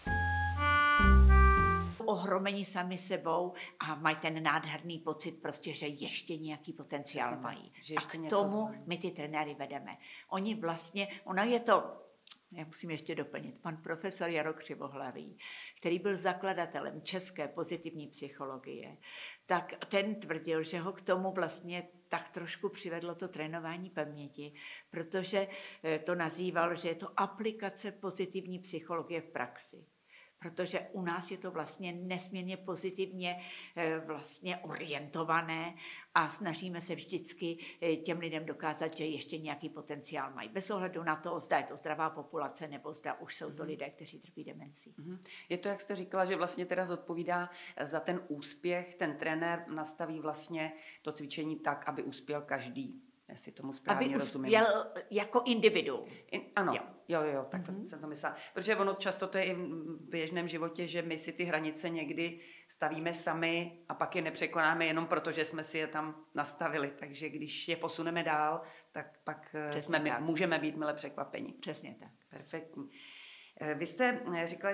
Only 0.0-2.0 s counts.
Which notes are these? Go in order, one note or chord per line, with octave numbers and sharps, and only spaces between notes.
F2 G#5
D4
C2 G3
G4
F2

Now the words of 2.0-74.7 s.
ohromeni sami sebou a mají ten nádherný pocit prostě, že ještě nějaký potenciál Přesně mají. Že ještě a k tomu my ty trenéry vedeme. Oni vlastně, ona je to já musím ještě doplnit, pan profesor Jaro Křivohlavý, který byl zakladatelem české pozitivní psychologie, tak ten tvrdil, že ho k tomu vlastně tak trošku přivedlo to trénování paměti, protože eh, to nazýval, že je to aplikace pozitivní psychologie v praxi protože u nás je to vlastně nesmírně pozitivně eh, vlastně orientované a snažíme se vždycky eh, těm lidem dokázat, že ještě nějaký potenciál mají. Bez ohledu na to, zda je to zdravá populace nebo zda už jsou to mhm. lidé, kteří trpí demencí. Mhm. Je to, jak jste říkala, že vlastně teda zodpovídá eh, za ten úspěch, ten trenér nastaví vlastně to cvičení tak, aby uspěl každý jestli tomu správně Aby rozumím. uspěl jako individu. In, ano, jo, jo, jo tak mm-hmm. jsem to myslela. Protože ono často to je i v běžném životě, že my si ty hranice někdy stavíme sami a pak je nepřekonáme jenom proto, že jsme si je tam nastavili. Takže když je posuneme dál, tak pak eh, jsme, tak. můžeme být mile překvapeni. Přesně tak. Perfektní. Eh, vy jste, eh, říkala